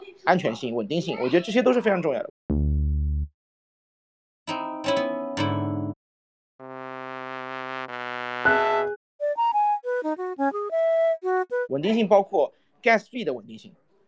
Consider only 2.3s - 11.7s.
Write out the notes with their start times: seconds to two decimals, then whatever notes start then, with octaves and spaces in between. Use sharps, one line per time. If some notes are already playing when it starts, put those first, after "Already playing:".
2.50 D2
4.47 C4 D#4 E4
4.84 C4 C#4 E4
4.96 B3
5.37 G#2 D3 E4
6.60 C3
7.88 B2
8.45 G#4 E5 A5 F#6
9.21 D5
9.37 A#5
9.54 G#5
9.84 B4
10.03 D#4
10.18 F#4
10.38 C#4
10.53 G#4
10.71 E5
11.23 F#4
11.51 B4